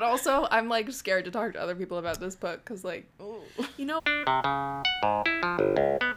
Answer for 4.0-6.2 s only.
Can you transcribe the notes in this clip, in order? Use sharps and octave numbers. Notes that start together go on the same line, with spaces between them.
D4
C3
C#3
F#5
G#2
E4
F3
G1
C#2
B3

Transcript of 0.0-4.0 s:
also, I'm like scared to talk to other people about this book because, like, ooh. you know